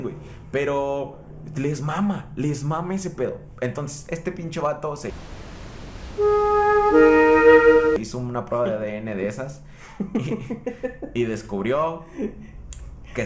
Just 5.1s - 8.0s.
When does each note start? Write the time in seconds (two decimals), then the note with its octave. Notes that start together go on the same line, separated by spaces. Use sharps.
6.17 G#4
6.92 D#4 A#4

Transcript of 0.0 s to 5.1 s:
güey. Pero les mama, les mama ese pedo. Entonces, este pinche vato se